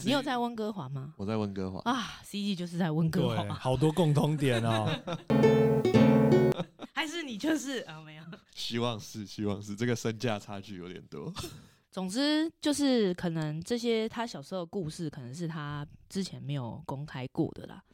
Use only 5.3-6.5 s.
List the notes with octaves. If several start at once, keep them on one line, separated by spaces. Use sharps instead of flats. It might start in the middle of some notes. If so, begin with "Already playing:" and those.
Already playing: D#2 C#3 A3 C4
A4
F#4
D#2 C#3 A3 C4 A4
F#4